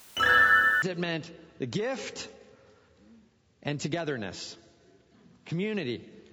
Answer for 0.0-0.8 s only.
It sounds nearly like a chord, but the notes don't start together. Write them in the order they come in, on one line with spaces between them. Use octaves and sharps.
F#7 E6 G#6 A6 F#6